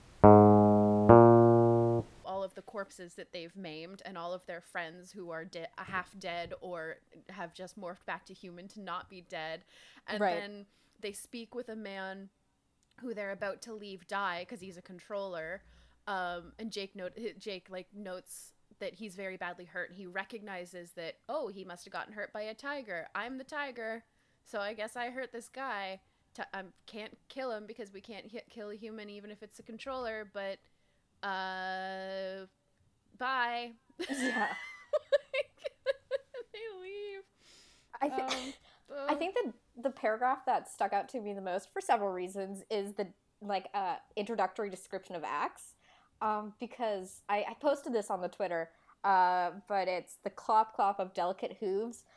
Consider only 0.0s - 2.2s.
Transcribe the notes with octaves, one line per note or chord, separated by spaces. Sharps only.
G#2
A#2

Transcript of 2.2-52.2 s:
all of the corpses that they've maimed, and all of their friends who are de- half dead or have just morphed back to human to not be dead. And Right. then they speak with a man who they're about to leave die because he's a controller. Um, and Jake note Jake like notes that he's very badly hurt. He recognizes that oh he must have gotten hurt by a tiger. I'm the tiger, so I guess I hurt this guy. T- I can't kill him because we can't hit, kill a human even if it's a controller. But uh, bye. yeah they leave. i think Um, I think that the paragraph that stuck out to me the most for several reasons is the like uh, introductory description of Ax, um, because I, I posted this on the Twitter, uh, but it's the clop clop of delicate hooves.